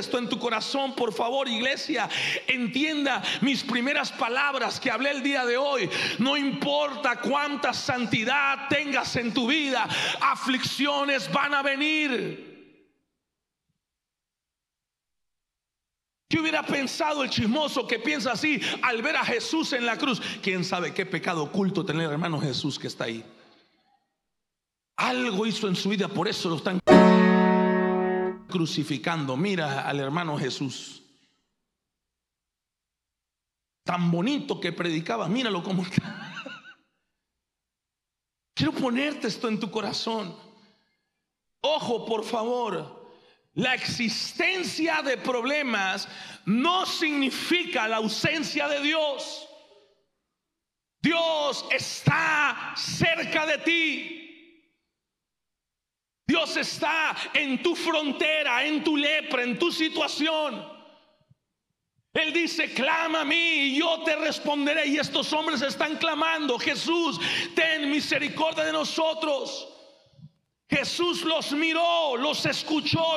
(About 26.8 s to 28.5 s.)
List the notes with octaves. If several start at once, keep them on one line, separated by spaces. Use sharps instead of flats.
F#3 A3 F#4 D#5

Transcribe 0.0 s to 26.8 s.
esto en tu corazón, por favor, iglesia. Entienda mis primeras palabras que hablé el día de hoy. No importa cuánta santidad tengas en tu vida, aflicciones van a venir. ¿Qué hubiera pensado el chismoso que piensa así al ver a Jesús en la cruz? ¿Quién sabe qué pecado oculto tener hermano Jesús que está ahí? Algo hizo en su vida, por eso lo están